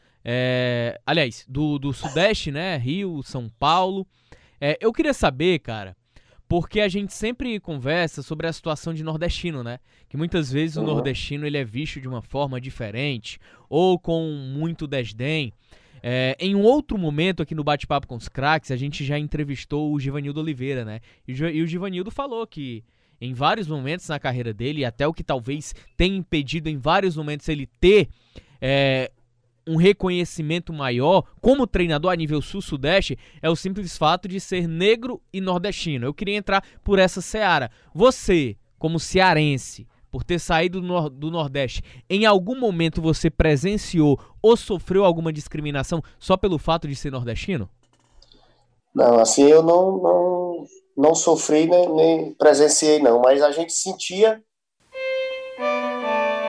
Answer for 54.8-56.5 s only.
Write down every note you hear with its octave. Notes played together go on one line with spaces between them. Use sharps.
C5
B3 D5
A3 D5